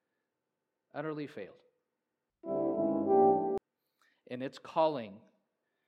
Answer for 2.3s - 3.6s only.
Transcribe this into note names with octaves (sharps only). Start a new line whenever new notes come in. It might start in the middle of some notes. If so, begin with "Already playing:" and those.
D2 D3 G3 C4 E4
G2 D#3 G#3 C#4 E4
A2 F3 A#3 D4 G4